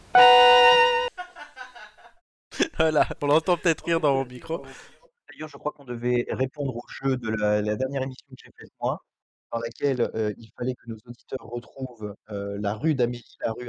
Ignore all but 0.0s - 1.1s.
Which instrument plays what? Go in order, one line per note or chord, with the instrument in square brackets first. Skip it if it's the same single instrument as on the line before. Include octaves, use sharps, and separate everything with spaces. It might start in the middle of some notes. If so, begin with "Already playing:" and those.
[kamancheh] B4 A#5 [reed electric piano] F#5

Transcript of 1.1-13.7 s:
Voilà, on l'entend peut-être rire dans mon micro. D'ailleurs, je crois qu'on devait répondre au jeu de la, la dernière émission que j'ai faite moi, dans laquelle euh, il fallait que nos auditeurs retrouvent euh, la rue d'Amélie, la rue